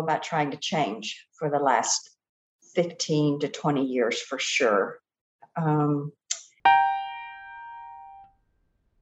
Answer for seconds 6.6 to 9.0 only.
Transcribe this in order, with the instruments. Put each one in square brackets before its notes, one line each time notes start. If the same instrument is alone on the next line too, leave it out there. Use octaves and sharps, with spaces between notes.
[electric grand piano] G5 A#5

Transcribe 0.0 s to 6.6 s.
about trying to change for the last 15 to 20 years for sure. Um,